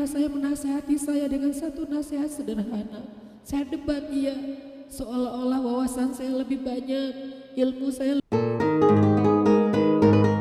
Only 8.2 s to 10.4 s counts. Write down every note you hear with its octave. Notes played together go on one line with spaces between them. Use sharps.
A#2 A4
D#3 A#4
G#4
G#2
G#4
G4
B3
G#4
G#3 A#4
D#3 B4
G#2 A#4
B4
A#4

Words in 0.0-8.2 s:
saya menasehati saya dengan satu nasihat sederhana, saya debat ia, seolah-olah wawasan saya lebih banyak, ilmu saya